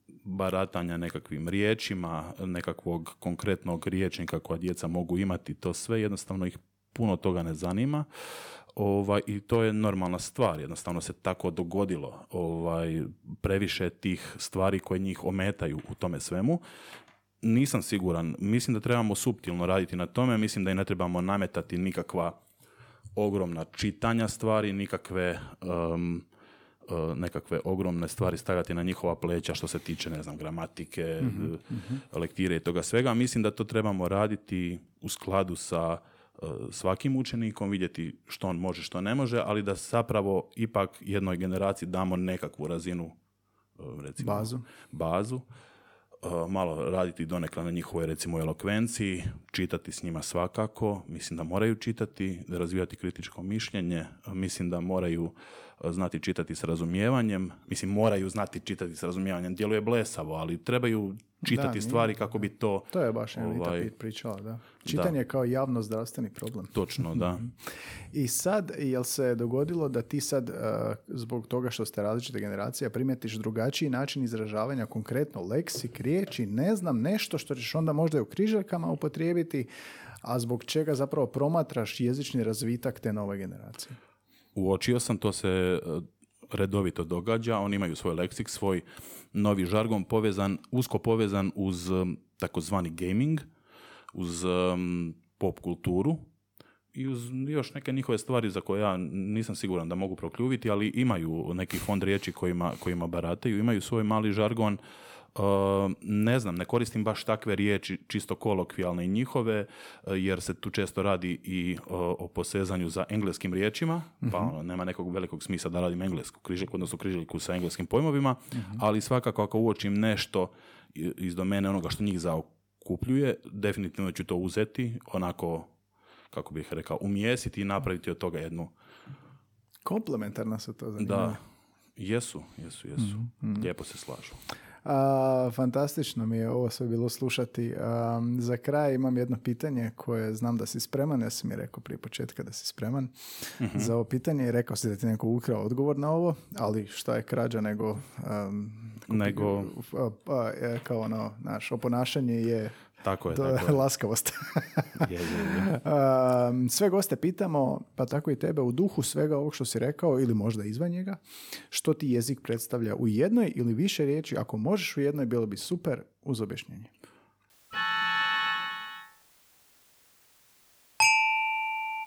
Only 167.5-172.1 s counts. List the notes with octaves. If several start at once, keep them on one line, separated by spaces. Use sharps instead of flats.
G#5 A5 C#6 E6 F#6 A#6
A5 D7 F7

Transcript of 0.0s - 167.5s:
baratanja nekakvim riječima, nekakvog konkretnog riječnika koja djeca mogu imati, to sve jednostavno ih puno toga ne zanima. Ovaj, I to je normalna stvar, jednostavno se tako dogodilo. Ovaj, previše tih stvari koje njih ometaju u tome svemu. Nisam siguran, mislim da trebamo suptilno raditi na tome, mislim da i ne trebamo nametati nikakva ogromna čitanja stvari, nikakve um, nekakve ogromne stvari stavljati na njihova pleća što se tiče, ne znam, gramatike, uh, lektire i toga svega. Mislim da to trebamo raditi u skladu sa uh, svakim učenikom, vidjeti što on može, što ne može, ali da zapravo ipak jednoj generaciji damo nekakvu razinu recimo, Bazu. bazu. Malo raditi donekle na njihovoj recimo elokvenciji, čitati s njima svakako, mislim da moraju čitati, razvijati kritičko mišljenje, mislim da moraju uh, znati čitati s razumijevanjem, mislim moraju znati čitati s razumijevanjem, djeluje blesavo, ali trebaju čitati nije. stvari kako bi to... To je baš ovaj, pričala, da. Čitanje je kao javno zdravstveni problem. Točno, da. I sad, jel se dogodilo da ti sad, uh, zbog toga što ste različite generacije, primjetiš drugačiji način izražavanja, konkretno leksik, riječi, ne znam, nešto što ćeš onda možda i u križaljkama upotrijebiti, a zbog čega zapravo promatraš jezični razvitak te nove generacije? Uočio sam, to se e, redovito događa, oni imaju svoj leksik, svoj novi žargon povezan, usko povezan uz um, takozvani gaming, uz um, pop kulturu i uz još neke njihove stvari za koje ja nisam siguran da mogu prokljuviti, ali imaju neki fond riječi kojima, kojima barataju, imaju svoj mali žargon, ne znam, ne koristim baš takve riječi čisto kolokvijalne i njihove, uh, jer se tu često radi i uh, o posezanju za engleskim riječima, pa ono, nema nekog velikog smisla da radim englesku križaljku, odnosno križaljku sa engleskim pojmovima, ali svakako ako uočim nešto iz domene onoga što njih zaokupljuje, definitivno ću to uzeti, onako, kako bih rekao, umjesiti i napraviti od toga jednu Komplementarna su to zanimljivo. da, jesu, jesu, jesu. Lijepo se slažu. A, fantastično mi je ovo sve bilo slušati. A, za kraj imam jedno pitanje koje znam da si spreman. Ja si mi rekao prije početka da si spreman za ovo pitanje i rekao si da ti neko ukrao odgovor na ovo, ali šta je krađa nego... um, Nego, a, e, kao ono, naš, oponašanje je, tako je, to tako je. laskavost. Je, je, je. Um, sve goste pitamo, pa tako i tebe, u duhu svega ovog što si rekao ili možda izvan njega, što ti jezik predstavlja u jednoj ili više riječi, ako možeš u jednoj, bilo bi super uz objašnjenje.